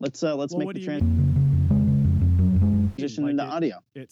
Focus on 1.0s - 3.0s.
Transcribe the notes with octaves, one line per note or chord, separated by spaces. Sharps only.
F2 A#3
C#3
C#3
F2
C#3 G#3
C#3
F2
F2
F#2 F#3
F#2
G#3
F#2